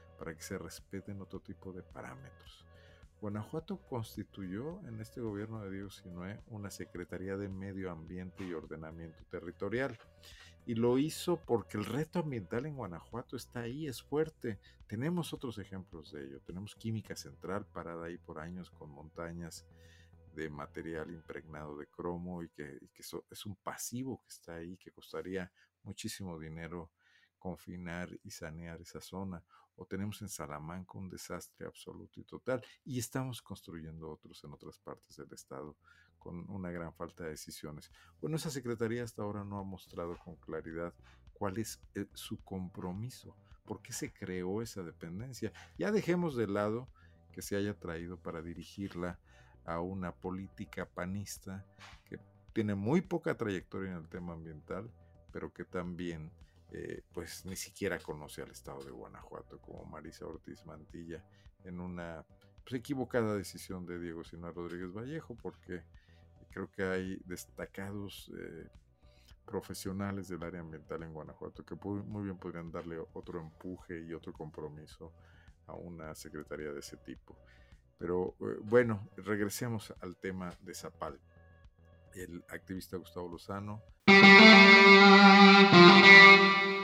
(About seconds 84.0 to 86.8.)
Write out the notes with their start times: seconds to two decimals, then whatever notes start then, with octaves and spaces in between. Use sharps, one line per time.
84.08 G3
84.23 G3
84.39 A3
84.53 G3
85.73 F3
85.88 G3
86.03 G3